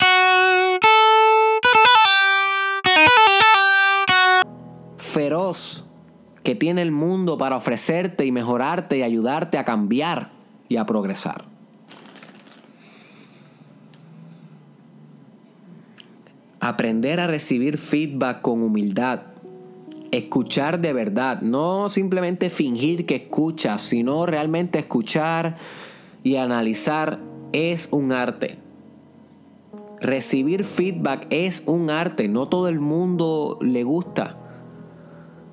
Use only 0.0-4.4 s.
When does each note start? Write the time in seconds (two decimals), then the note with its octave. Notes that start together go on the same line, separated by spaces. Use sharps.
0.02 F#4
0.84 A4
1.65 B4
1.75 A4
1.85 B4
1.95 A4
2.05 G4
2.86 F#4
2.96 D#4
3.07 B4
3.17 A4
3.27 G4
3.40 A4
3.54 G4
4.09 F#4